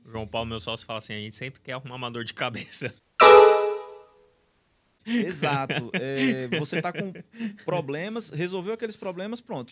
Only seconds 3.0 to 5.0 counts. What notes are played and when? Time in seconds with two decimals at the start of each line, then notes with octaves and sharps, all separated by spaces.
3.20 G#4 A4 B4 D#5 D6 E6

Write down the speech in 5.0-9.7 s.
Exato. É, você tá com problemas, resolveu aqueles problemas, pronto.